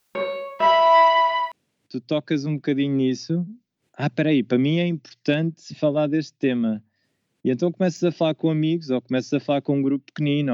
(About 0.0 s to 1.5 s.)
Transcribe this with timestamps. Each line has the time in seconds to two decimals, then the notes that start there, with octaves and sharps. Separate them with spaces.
0.15 C#5
0.60 E5 B5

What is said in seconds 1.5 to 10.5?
Tu tocas um bocadinho nisso. Ah, espera aí, para mim é importante falar deste tema. E então começas a falar com amigos, ou começas a falar com um grupo pequenino,